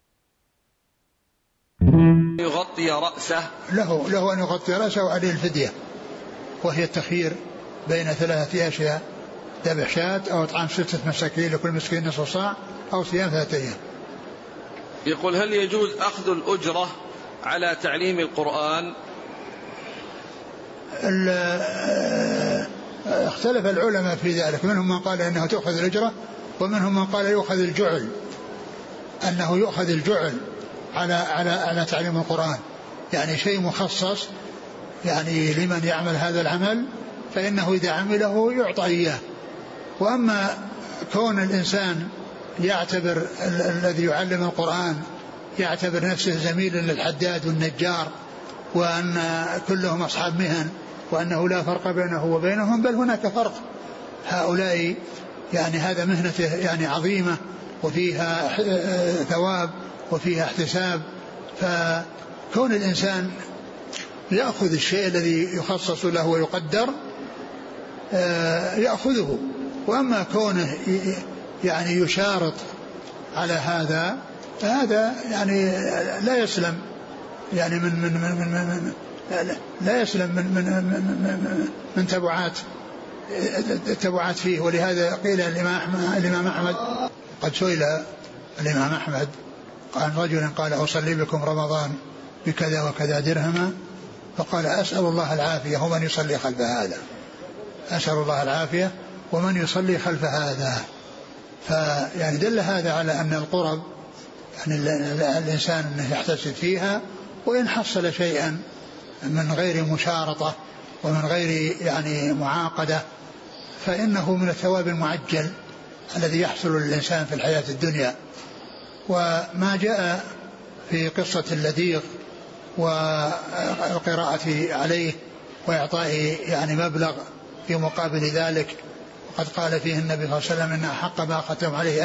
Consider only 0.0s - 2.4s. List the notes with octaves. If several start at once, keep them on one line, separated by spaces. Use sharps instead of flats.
F2
C3
E3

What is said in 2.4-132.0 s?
يغطي رأسه؟ له له أن يغطي رأسه وعليه الفدية. وهي التخيير بين ثلاثة أشياء. ذبح شاة أو إطعام ستة مساكين لكل مسكين نصف صاع أو صيام ثلاثة أيام. يقول هل يجوز أخذ الأجرة على تعليم القرآن اختلف العلماء في ذلك. منهم من قال إنه تؤخذ الأجرة ومنهم من قال يؤخذ الجعل. أنه يؤخذ الجعل على على على تعليم القرآن. يعني شيء مخصص يعني لمن يعمل هذا العمل فإنه إذا عمله يعطى إياه. وأما كون الإنسان يعتبر الذي يعلم القرآن يعتبر نفسه زميلا للحداد والنجار وأن كلهم أصحاب مهن وأنه لا فرق بينه وبينهم بل هناك فرق. هؤلاء يعني هذا مهنته يعني عظيمة وفيها ثواب وفيها احتساب. فكون الإنسان يأخذ الشيء الذي يخصص له ويقدر آه، يأخذه. وأما كونه يعني يشارط على هذا فهذا يعني لا يسلم. يعني من من من من, من لا يسلم من من من, تبعات التبعات فيه. ولهذا قيل الإمام أحمد قد سئل الإمام أحمد عن رجل قال أصلي بكم رمضان بكذا وكذا درهما فقال أسأل الله العافية ومن يصلي خلف هذا. أسأل الله العافية ومن يصلي خلف هذا. فيعني دل هذا على أن القرب يعني الإنسان يحتسب فيها وإن حصل شيئا من غير مشارطة ومن غير يعني معاقدة فإنه من الثواب المعجل الذي يحصل للإنسان في الحياة الدنيا. وما جاء في قصة اللذيغ والقراءة عليه وإعطائه يعني مبلغ في مقابل ذلك وقد قال فيه النبي صلى الله عليه وسلم إن أحق ما ختم عليه